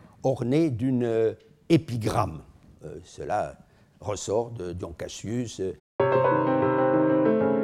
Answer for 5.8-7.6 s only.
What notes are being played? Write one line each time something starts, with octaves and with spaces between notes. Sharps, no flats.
C3 C#5
C3 C5
B4 C#5
D#3
C4
C3
C4
D#3
C4
A3
C#3